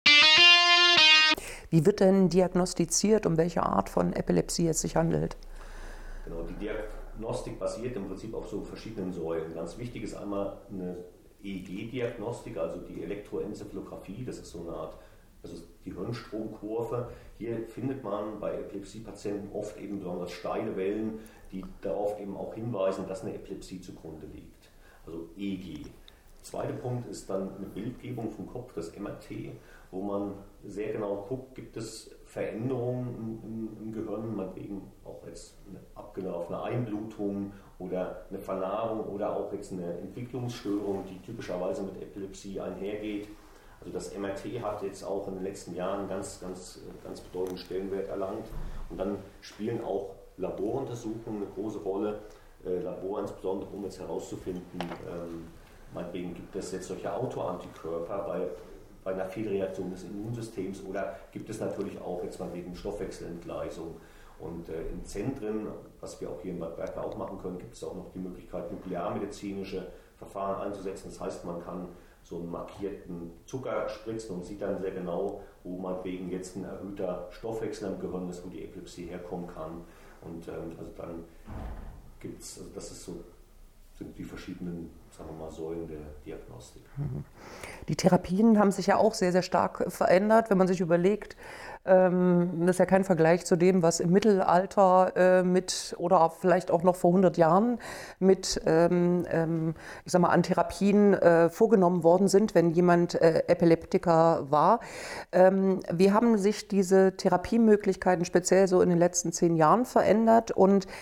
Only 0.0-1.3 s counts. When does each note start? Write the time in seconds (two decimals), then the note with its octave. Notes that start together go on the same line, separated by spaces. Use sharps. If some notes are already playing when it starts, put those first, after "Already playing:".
0.07 D4
0.23 D#4
0.38 F4
0.98 D#4